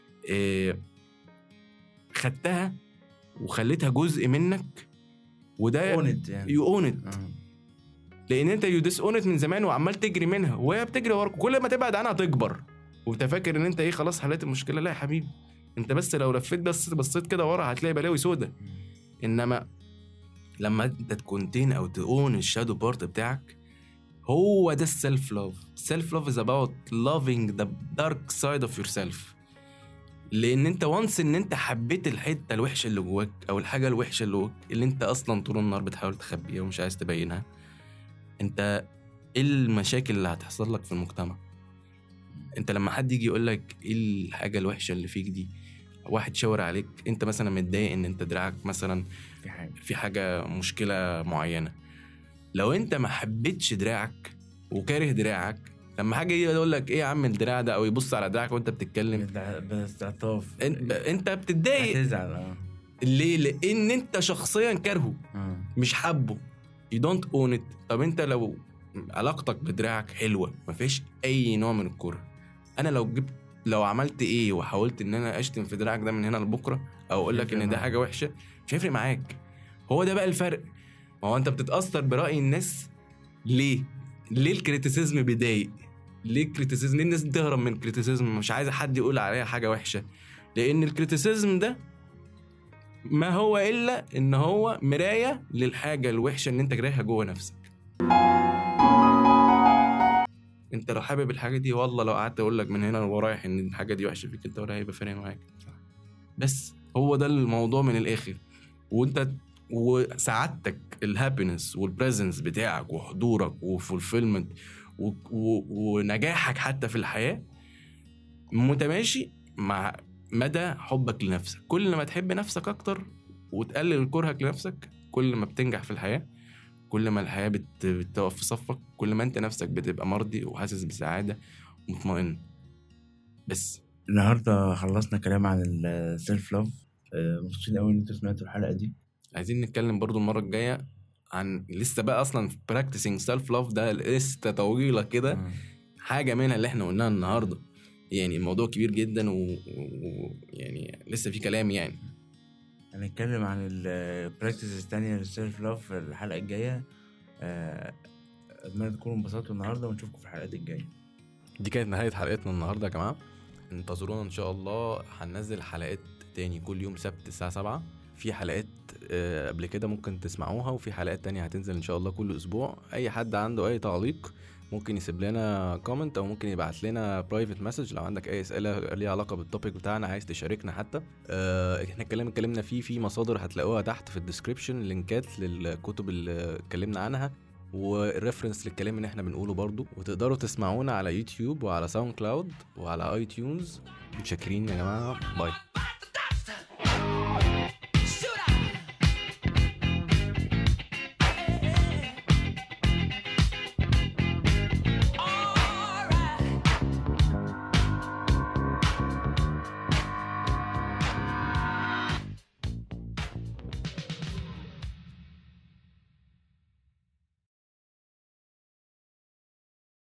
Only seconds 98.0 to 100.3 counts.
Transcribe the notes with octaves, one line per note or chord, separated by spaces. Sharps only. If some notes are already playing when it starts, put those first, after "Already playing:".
Already playing: F#2 F3 B3
F5 G#5
B2 A#3 C#4 G#5 B5
B5 D#6
G#5 B5
F#5 A#5
F5 G#5
F#5 A#5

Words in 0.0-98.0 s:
آه خدتها وخليتها جزء منك و you owned it يعني. you own it آه. لأن انت you disown من زمان وعمال تجري منها وهي بتجري وراك كل ما تبعد عنها تكبر. وانت فاكر ان انت إيه خلاص حليت المشكلة. لا يا حبيبي انت بس لو لفيت بس بصيت كده ورا هتلاقي بلاوي سودا انما لما انت ت contain أو ت own ال shadow part بتاعك هو ده ال self love ال self love is about loving the dark side of yourself لأن انت once ان انت حبيت الحتة الوحشة اللي جواك أو الحاجة الوحشة اللي جواك اللي انت أصلا طول النهار بتحاول تخبيها ومش عايز تبينها انت إيه المشاكل اللي هتحصل لك في المجتمع؟ انت لما حد يجي يقول لك إيه الحاجة الوحشة اللي فيك دي واحد شاور عليك انت مثلا متضايق ان انت دراعك مثلا في حاجة. في حاجة مشكلة معينة. لو انت ما حبيتش دراعك وكاره دراعك لما حاجة يجي يقول لك إيه يا عم الدراع ده أو يبص على دراعك وانت بتتكلم باستعطاف انت, بتتضايق. هتزعل آه. ليه؟ لأن انت شخصيا كارهه آه. مش حابه. You don't own it. طب انت لو علاقتك بدراعك حلوة مفيش أي نوع من الكره. أنا لو جبت لو عملت إيه وحاولت إن أنا أشتم في دراعك ده من هنا لبكرة أو أقول لك إن ده. حاجة وحشة مش هيفرق معاك. هو ده بقى الفرق. ما هو أنت بتتأثر برأي الناس ليه؟ ليه ال criticism بيضايق؟ ليه ال criticism؟ ليه الناس بتهرب من ال criticism؟ مش عايزة حد يقول عليها حاجة وحشة. لأن ال criticism ده ما هو إلا إن هو مراية للحاجة الوحشة اللي أنت كارهها جوه نفسك.